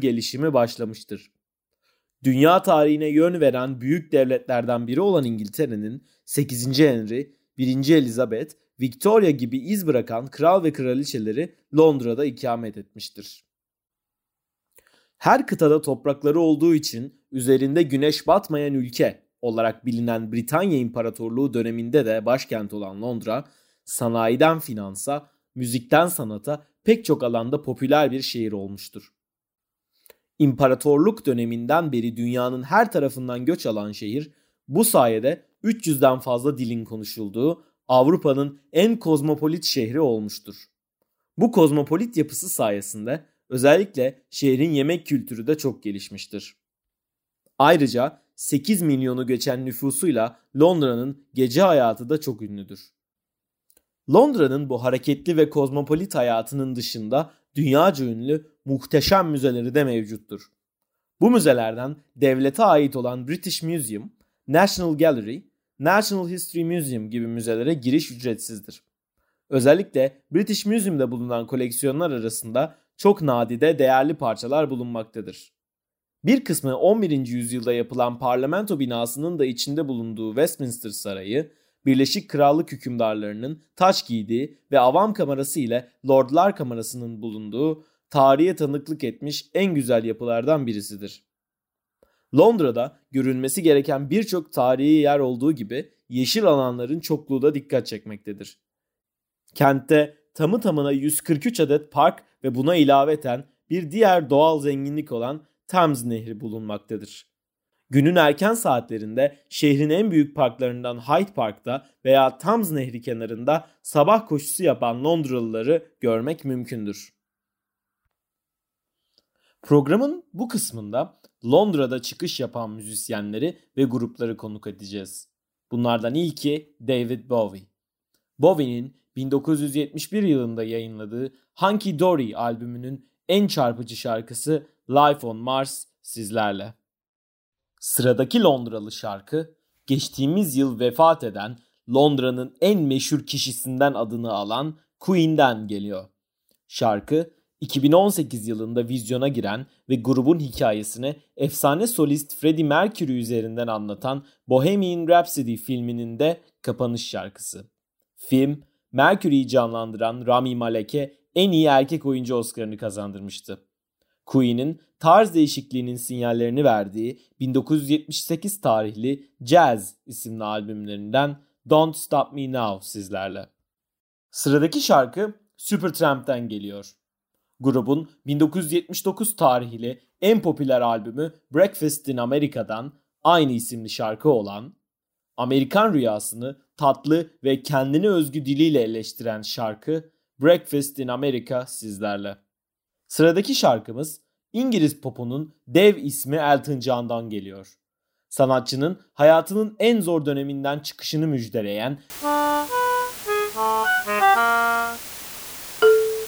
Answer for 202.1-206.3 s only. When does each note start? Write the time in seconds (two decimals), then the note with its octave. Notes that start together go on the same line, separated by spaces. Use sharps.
202.23 D4
202.71 B4
203.27 G#4
203.56 A3
203.84 F#5
204.07 G#3
204.20 G4
204.36 A#3
205.82 A4